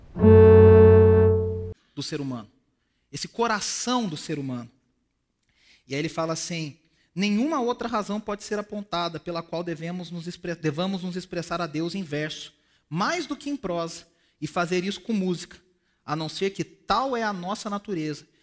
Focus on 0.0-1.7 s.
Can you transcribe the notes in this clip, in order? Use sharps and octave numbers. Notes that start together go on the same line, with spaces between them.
F#2 A3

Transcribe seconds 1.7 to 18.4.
do ser humano, esse coração do ser humano. E aí ele fala assim: nenhuma outra razão pode ser apontada pela qual devemos nos, devamos nos expressar a Deus em verso, mais do que em prosa, e fazer isso com música a não ser que tal é a nossa natureza,